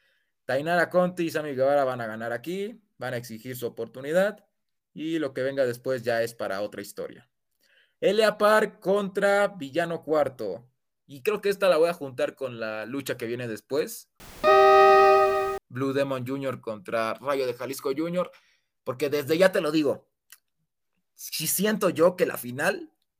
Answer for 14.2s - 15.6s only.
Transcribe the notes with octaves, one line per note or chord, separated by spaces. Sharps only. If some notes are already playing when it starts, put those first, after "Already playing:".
G4 D#5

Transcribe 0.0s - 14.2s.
Tainara Conti y Sammy Guevara van a ganar aquí, van a exigir su oportunidad y lo que venga después ya es para otra historia. Elia Park contra Villano Cuarto. Y creo que esta la voy a juntar con la lucha que viene después.